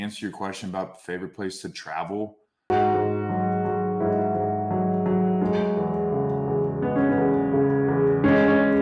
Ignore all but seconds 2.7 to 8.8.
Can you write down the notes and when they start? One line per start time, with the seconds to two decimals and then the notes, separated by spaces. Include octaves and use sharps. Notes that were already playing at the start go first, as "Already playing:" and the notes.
Already playing: G#2 F#4
2.94 G#2
3.29 F#3
3.65 F#3
4.00 G#2 E4
4.35 G#2
4.70 F#3
5.06 F#3
5.41 G#3
5.77 E2
6.12 C#3
6.47 E2
6.82 G#3 B3
6.96 C#4
7.09 B3
7.18 E2
7.53 C#3
7.88 E2
8.24 G#3 C#4
8.48 C#4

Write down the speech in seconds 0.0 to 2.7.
answer your question about favorite place to travel,